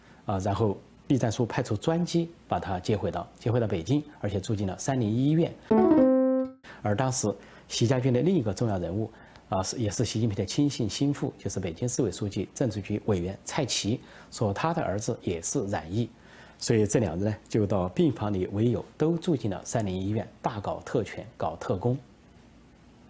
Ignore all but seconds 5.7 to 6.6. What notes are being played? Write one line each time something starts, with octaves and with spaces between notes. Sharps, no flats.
A3
F#4
E4
D#4
C4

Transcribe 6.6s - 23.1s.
而当时习家军的另一个重要人物啊，是也是习近平的亲信心腹，就是北京市委书记、政治局委员蔡奇，说他的儿子也是染疫，所以这两人呢就到病房里为友，都住进了三零医院，大搞特权，搞特工。